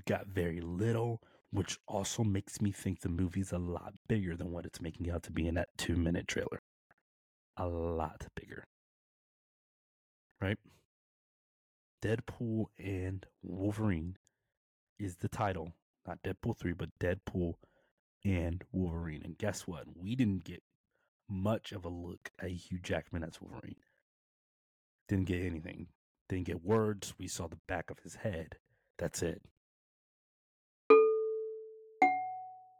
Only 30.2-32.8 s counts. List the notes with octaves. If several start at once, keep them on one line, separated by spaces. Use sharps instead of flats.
A4
F#5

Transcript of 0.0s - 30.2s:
got very little, which also makes me think the movie's a lot bigger than what it's making out to be in that two minute trailer. A lot bigger. Right? Deadpool and Wolverine is the title. Not Deadpool 3, but Deadpool and Wolverine. And guess what? We didn't get much of a look at Hugh Jackman as Wolverine. Didn't get anything. Didn't get words. We saw the back of his head. That's it.